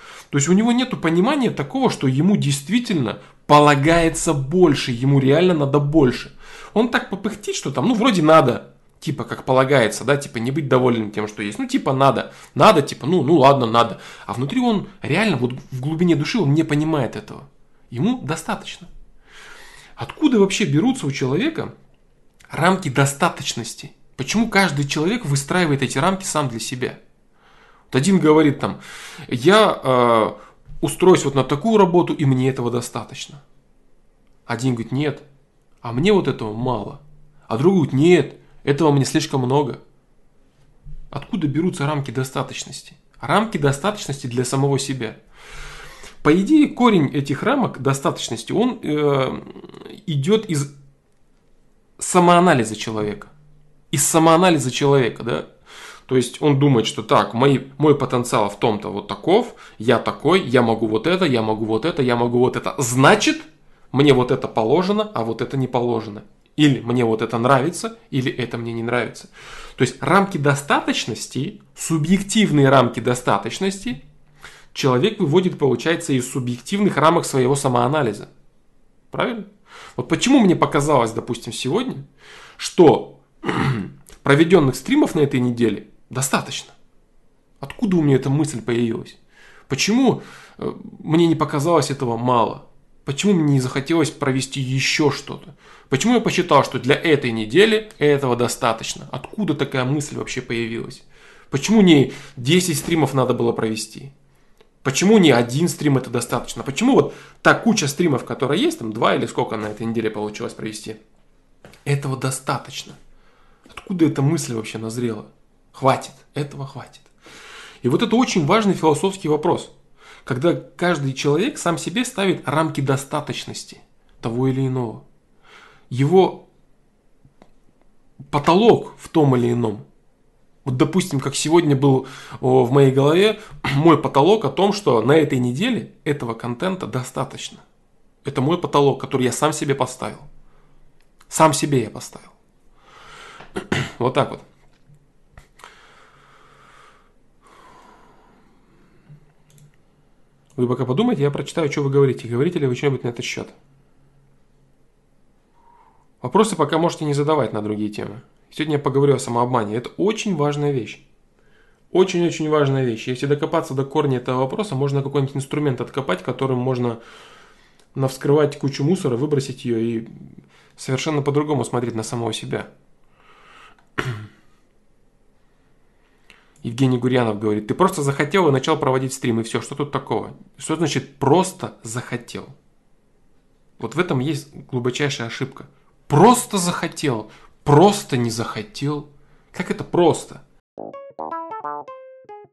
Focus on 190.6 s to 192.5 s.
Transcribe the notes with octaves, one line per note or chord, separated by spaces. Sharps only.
G#1
C#5
D#2
E4
A4
D3
C5
G#4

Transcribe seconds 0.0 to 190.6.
То есть у него нет понимания такого, что ему действительно полагается больше, ему реально надо больше. Он так попыхтит, что там, ну, вроде надо. типа как полагается, да, типа не быть довольным тем, что есть. Ну, типа надо, надо, типа, ну, ну ладно, надо. А внутри он реально, вот в глубине души он не понимает этого. Ему достаточно. Откуда вообще берутся у человека рамки достаточности? Почему каждый человек выстраивает эти рамки сам для себя? Один говорит там, я э, устроюсь вот на такую работу, и мне этого достаточно. Один говорит, нет, а мне вот этого мало. А другой говорит, нет, этого мне слишком много. Откуда берутся рамки достаточности? Рамки достаточности для самого себя. По идее, корень этих рамок достаточности, он э, идет из самоанализа человека. Из самоанализа человека, да. То есть он думает, что так, мой, мой потенциал в том-то вот таков, я такой, я могу вот это, я могу вот это, я могу вот это. Значит, мне вот это положено, а вот это не положено. Или мне вот это нравится, или это мне не нравится. То есть рамки достаточности, субъективные рамки достаточности, человек выводит, получается, из субъективных рамок своего самоанализа. Правильно? Вот почему мне показалось, допустим, сегодня, что проведенных стримов на этой неделе достаточно. Откуда у меня эта мысль появилась? Почему э, мне не показалось этого мало? Почему мне не захотелось провести еще что-то? Почему я посчитал, что для этой недели этого достаточно? Откуда такая мысль вообще появилась? Почему не 10 стримов надо было провести? Почему не один стрим это достаточно? Почему вот та куча стримов, которая есть, там два или сколько на этой неделе получилось провести, этого достаточно? Откуда эта мысль вообще назрела? Хватит, этого хватит. И вот это очень важный философский вопрос– когда каждый человек сам себе ставит рамки достаточности того или иного. Его потолок в том или ином. Вот, допустим, как сегодня был в моей голове мой потолок о том, что на этой неделе этого контента достаточно. Это мой потолок, который я сам себе поставил. Сам себе я поставил. Вот так вот. Вы пока подумайте, я прочитаю, что вы говорите. Говорите ли вы что-нибудь на этот счет? Вопросы пока можете не задавать на другие темы. Сегодня я поговорю о самообмане. Это очень важная вещь. Очень-очень важная вещь. Если докопаться до корня этого вопроса, можно какой-нибудь инструмент откопать, которым можно навскрывать кучу мусора, выбросить ее и совершенно по-другому смотреть на самого себя. Евгений Гурьянов говорит, ты просто захотел и начал проводить стрим, и все, что тут такого? Что значит просто захотел? Вот в этом есть глубочайшая ошибка. Просто захотел, просто не захотел. Как это просто?